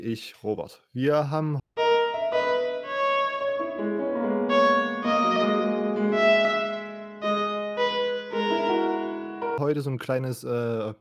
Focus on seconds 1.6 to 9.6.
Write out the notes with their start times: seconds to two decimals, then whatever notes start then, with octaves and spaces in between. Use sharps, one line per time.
1.77 A#4 D#5
2.14 E5
2.32 B4 D#5
2.86 C#5
3.41 C#5
3.59 E4
3.78 G#3
3.99 C#4
4.07 B3
4.15 A#3
4.23 G#3
4.50 C#5
5.05 A#3 D#5
5.23 F#3
5.41 G#3
5.60 G#3
5.78 G#3
5.96 G#3
6.14 E5
7.23 G#3 D#5
7.78 B4
8.32 G#3 A#4
8.50 E4
8.69 F#4
9.42 A#4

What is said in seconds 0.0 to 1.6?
ich, Robert. Wir haben